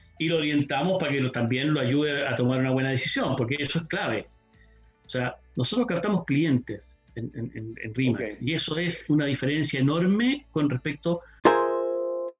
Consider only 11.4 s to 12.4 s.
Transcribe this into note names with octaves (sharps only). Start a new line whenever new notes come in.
F4 G#4 A#4 C5 E5 G#5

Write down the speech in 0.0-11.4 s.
Y lo orientamos para que lo, también lo ayude a tomar una buena decisión, porque eso es clave. O sea, nosotros captamos clientes en, en, y eso es una diferencia enorme con respecto